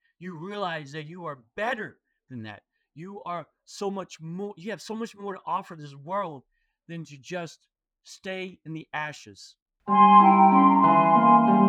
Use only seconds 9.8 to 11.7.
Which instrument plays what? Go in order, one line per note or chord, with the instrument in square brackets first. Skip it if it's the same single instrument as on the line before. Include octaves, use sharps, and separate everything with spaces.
[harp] G3 [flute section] G#5 C6
[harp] E4 [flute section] G5 A#5
[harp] C#4 [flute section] C6
[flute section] A#5
G#5 C6
[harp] E3
[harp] A#3 [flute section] G#5 C6
[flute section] G#5 C6
[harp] G3